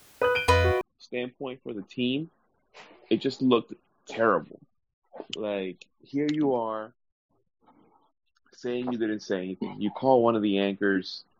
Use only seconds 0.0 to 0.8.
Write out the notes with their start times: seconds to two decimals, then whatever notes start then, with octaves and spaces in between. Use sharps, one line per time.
0.22 B4 D#6 F#6
0.35 D7 D#7 G7
0.48 F2 F4 B4 D#5
0.64 F#4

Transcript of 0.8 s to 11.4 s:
standpoint for the team, it just looked terrible. Like here you are saying you didn't say anything. You call one of the anchors